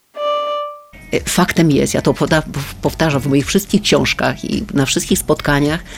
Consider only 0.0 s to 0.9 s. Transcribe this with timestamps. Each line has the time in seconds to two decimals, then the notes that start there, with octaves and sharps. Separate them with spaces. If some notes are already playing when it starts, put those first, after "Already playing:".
0.17 D5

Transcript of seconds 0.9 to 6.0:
faktem jest, ja to powtarzam w moich wszystkich książkach i na wszystkich spotkaniach,